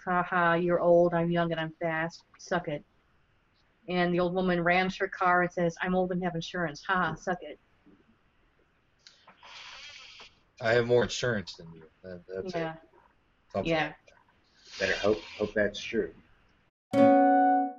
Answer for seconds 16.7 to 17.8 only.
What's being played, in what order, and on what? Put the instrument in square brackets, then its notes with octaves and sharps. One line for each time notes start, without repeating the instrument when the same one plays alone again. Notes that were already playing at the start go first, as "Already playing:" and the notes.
[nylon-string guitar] B3 C#4 [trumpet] F#5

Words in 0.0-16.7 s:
"Ha ha, you're old, I'm young, and I'm fast. Suck it." And the old woman rams her car and says, "I'm old and have insurance. Ha, ha, suck it." I have more insurance than you. That, that's yeah, it. Something Yeah. like. Better hope hope that's true.